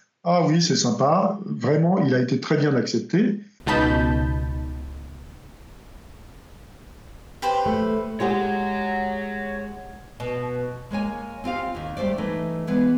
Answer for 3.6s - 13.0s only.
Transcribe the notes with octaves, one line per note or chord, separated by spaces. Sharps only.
C#2 B2 D#4 A5 B5 G6
G4 B4 C5
A3
G#3 G4 G#4 C#5 F#5
B2
G#3 A#3 C#5 G#5
C4 F4 G4 F5
D#2 D#3
G3 A3 C5 D5
E3 A3 D#4
E3 G#3 B3